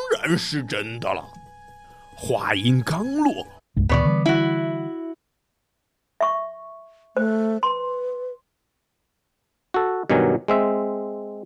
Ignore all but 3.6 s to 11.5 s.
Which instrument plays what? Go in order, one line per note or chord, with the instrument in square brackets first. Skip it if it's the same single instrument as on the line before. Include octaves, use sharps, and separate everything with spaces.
[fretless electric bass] C2 G2 G#3
[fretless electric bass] D2 A#2 D#3 [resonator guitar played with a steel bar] B3 C#5 D5
[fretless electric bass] D3 E3 G3
[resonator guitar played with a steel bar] E4 F#4
[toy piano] E5 C#6
[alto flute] A3 [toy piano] C5
[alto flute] B4 [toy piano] C6
[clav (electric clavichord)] F#4 A4
G2 B2 D#3 F#3 G#5
G#3 C4 E5